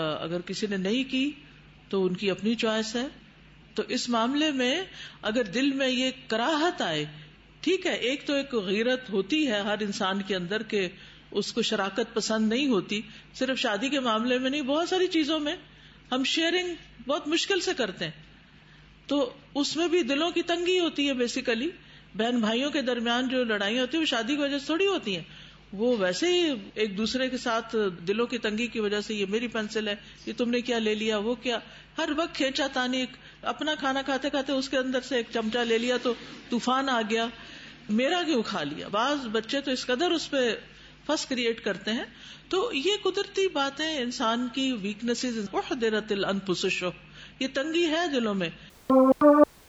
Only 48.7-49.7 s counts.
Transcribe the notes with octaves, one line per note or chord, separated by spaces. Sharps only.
C4
D4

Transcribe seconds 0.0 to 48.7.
اگر کسی نے نہیں کی تو ان کی اپنی چوائس ہے۔ تو اس معاملے میں اگر دل میں یہ کراہت آئے، ٹھیک ہے، ایک تو ایک غیرت ہوتی ہے ہر انسان کے اندر کہ اس کو شراکت پسند نہیں ہوتی، صرف شادی کے معاملے میں نہیں، بہت ساری چیزوں میں ہم شیئرنگ بہت مشکل سے کرتے ہیں۔ تو اس میں بھی دلوں کی تنگی ہوتی ہے بیسیکلی بہن بھائیوں کے درمیان جو لڑائیاں ہوتی ہیں، وہ شادی کی وجہ سے تھوڑی ہوتی ہیں۔ وہ ویسے ہی ایک دوسرے کے ساتھ دلوں کی تنگی کی وجہ سے، یہ میری پینسل ہے، یہ تم نے کیا، لے لیا، وہ کیا۔ ہر وقت کھینچا تانی اپنا کھانا کھاتے کھاتے اس کے اندر سے ایک چمچا لے لیا تو طوفان آ گیا، میرا کیوں کھا لیا؟ بعض بچے تو اس قدر اس پہ فس کریٹ کرتے ہیں۔ تو یہ قدرتی باتیں انسان کی ویکنیس یہ تنگی ہے دلوں میں۔